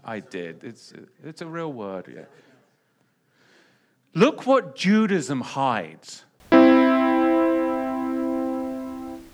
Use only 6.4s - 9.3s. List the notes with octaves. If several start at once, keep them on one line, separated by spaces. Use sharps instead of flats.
C4 E4